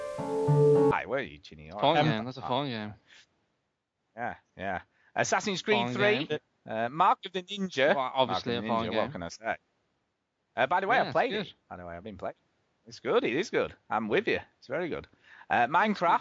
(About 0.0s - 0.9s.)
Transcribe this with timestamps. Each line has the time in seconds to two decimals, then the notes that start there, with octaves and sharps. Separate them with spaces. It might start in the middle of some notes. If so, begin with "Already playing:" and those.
Already playing: C5 D5
0.18 F#3 A3 C#4
0.47 D3
0.75 F#3 A3 C#4